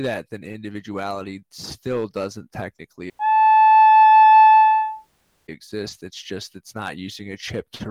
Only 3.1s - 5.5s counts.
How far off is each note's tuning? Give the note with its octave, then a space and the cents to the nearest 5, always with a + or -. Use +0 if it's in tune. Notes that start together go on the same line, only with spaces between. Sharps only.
A5 -15